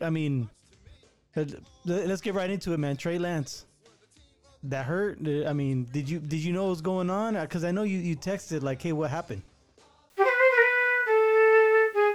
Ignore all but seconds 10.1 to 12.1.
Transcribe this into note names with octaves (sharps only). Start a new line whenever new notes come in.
G4
C5
B4
C5
B4
A#4
B4
A4
G#4